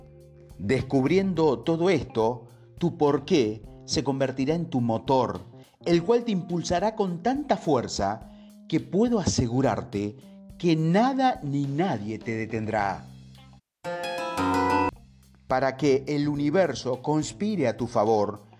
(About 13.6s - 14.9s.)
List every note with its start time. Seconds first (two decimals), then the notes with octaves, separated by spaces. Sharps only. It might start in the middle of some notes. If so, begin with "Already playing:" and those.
13.84 F3
14.03 G#5
14.18 E4
14.37 F#2
14.54 B4
14.70 D4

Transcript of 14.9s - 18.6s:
Para que el universo conspire a tu favor,